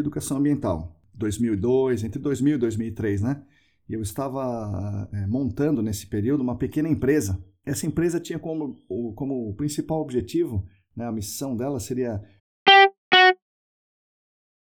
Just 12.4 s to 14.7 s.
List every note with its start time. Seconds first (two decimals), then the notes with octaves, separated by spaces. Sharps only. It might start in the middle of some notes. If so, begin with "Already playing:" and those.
12.68 G4
13.13 F#4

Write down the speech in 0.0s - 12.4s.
educação ambiental, 2002, entre 2000 e 2003, né? eu estava é, montando nesse período uma pequena empresa. Essa empresa tinha como, como principal objetivo, né, a missão dela seria